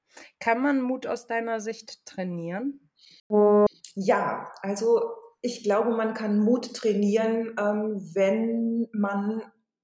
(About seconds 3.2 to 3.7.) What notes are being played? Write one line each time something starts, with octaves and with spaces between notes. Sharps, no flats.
G#3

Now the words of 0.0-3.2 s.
Kann man Mut aus deiner Sicht trainieren?